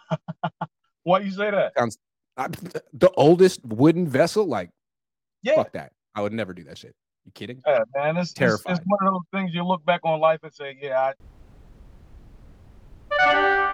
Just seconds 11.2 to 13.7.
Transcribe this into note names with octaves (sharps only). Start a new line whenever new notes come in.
D5
F#5
D4
G4